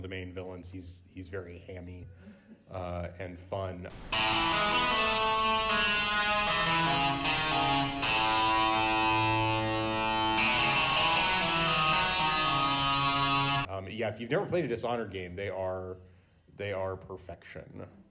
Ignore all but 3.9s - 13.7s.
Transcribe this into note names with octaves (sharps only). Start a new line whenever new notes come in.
A2
E3
G#3
B3
A3
G#3
E3
E3
C#3
D#3
C#3
A2
B2
C#3
D#3
E3
F#3
E3
D#3
F#3
D#3
C#3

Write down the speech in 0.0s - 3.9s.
of the main villains. He's he's very hammy uh, and fun.